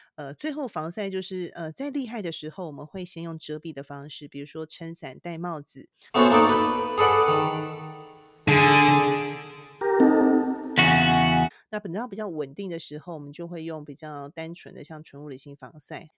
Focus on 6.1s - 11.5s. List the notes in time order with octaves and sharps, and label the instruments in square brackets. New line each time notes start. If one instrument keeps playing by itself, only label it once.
[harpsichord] A3 B3 C#4 F#4 A4 C5
A#3 D#4 A4 D5
B4
G#4 A4 B4 D5 F#5
D#3
[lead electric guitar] D3 [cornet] G#4
[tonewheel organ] G4 A#4
[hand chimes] C4 [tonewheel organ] D#4 A4
[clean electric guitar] E2 C#3 F#4